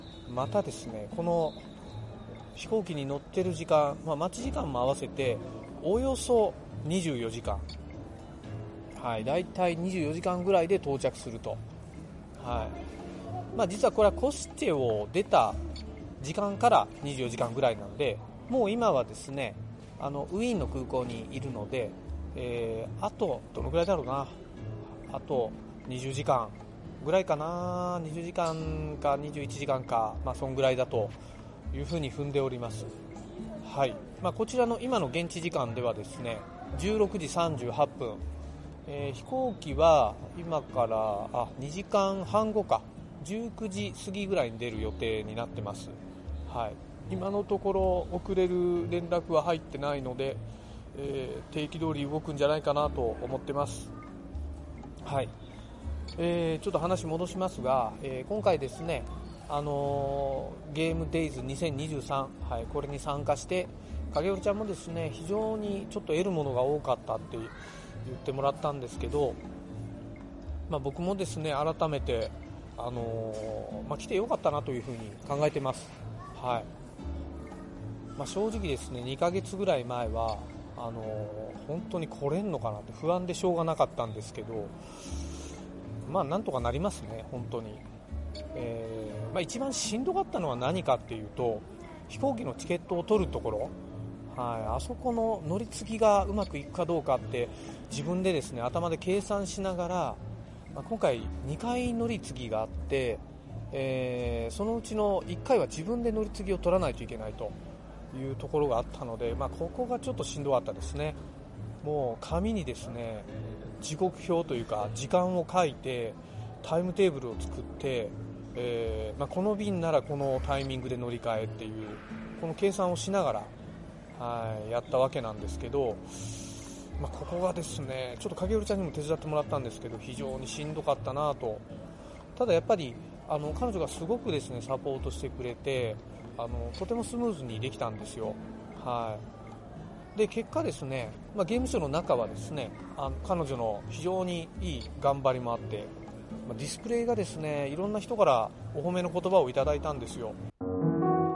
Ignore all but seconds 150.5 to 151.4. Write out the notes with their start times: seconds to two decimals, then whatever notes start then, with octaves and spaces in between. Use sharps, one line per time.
150.61 F#2
150.81 E3
151.02 F#4